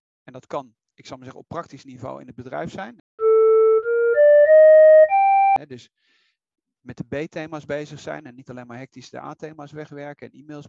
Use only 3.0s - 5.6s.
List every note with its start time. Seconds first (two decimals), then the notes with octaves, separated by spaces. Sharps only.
3.21 A4
3.84 A#4
4.15 D5
4.47 D#5
5.10 G5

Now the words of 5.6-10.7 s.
Hè, dus met de B-thema's bezig zijn en niet alleen maar hectisch de A-thema's wegwerken en e-mails